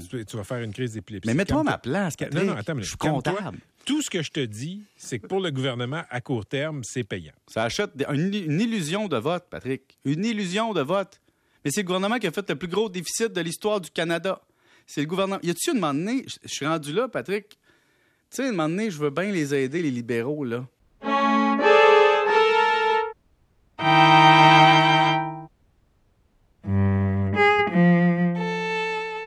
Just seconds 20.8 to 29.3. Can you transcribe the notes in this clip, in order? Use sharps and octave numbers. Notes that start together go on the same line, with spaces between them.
A3 C#4
G#4 A4 C5 D5
A4 A#4 A5
D#3 E4 G5 A#5 G6
G2
G#4
F3
A4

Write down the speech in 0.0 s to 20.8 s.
tu, tu vas faire une crise d'épilepsie. Mais mets-toi à ma place, Patrick. Non, non, attends, mais Je suis comptable. Tout ce que je te dis, c'est que pour le gouvernement, à court terme, c'est payant. Ça achète des- une, une illusion de vote, Patrick. Une illusion de vote. Mais c'est le gouvernement qui a fait le plus gros déficit de l'histoire du Canada. C'est le gouvernement. Y a-tu une moment donné, je suis rendu là, Patrick. Tu sais, une moment donné, je veux bien les aider, les libéraux, là.